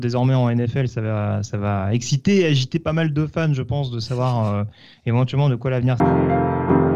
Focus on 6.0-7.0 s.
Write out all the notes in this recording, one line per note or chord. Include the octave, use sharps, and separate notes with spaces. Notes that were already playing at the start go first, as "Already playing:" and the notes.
Already playing: F1 F2 C3 D#3 F5
F5
F1 F2 C3 D#3